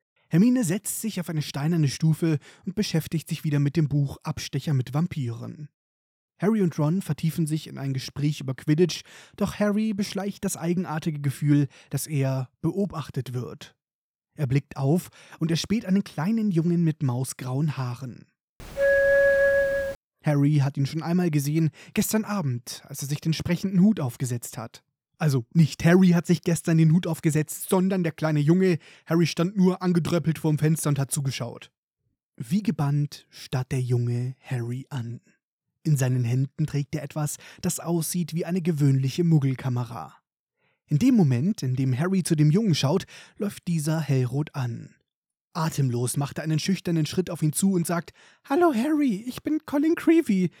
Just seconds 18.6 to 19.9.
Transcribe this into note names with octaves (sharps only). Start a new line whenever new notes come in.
C#5